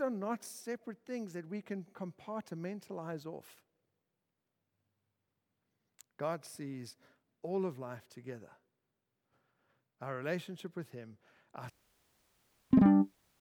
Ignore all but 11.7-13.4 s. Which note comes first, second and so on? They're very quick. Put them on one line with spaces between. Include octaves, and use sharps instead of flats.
C4 G#3 G3 D4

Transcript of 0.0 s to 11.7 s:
are not separate things that we can compartmentalize off. God sees all of life together. Our relationship with Him, our